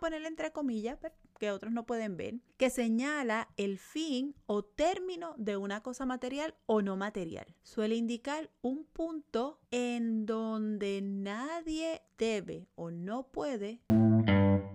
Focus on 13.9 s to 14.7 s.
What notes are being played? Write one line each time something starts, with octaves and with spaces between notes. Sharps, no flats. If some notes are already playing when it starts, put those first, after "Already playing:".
Already playing: A2
G2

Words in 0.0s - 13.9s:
ponerle entre comillas, que otros no pueden ver, que señala el fin o término de una cosa material o no material. Suele indicar un punto en donde nadie debe o no puede